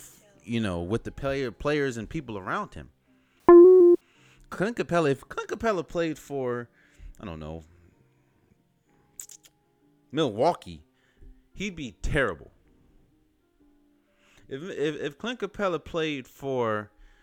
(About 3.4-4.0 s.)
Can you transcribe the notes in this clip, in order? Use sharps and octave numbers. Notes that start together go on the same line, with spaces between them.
F4
F#4
F4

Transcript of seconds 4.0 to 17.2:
Clint Capela, if Clint Capela played for, I don't know, Milwaukee, he'd be terrible. If if, if Clint Capela played for,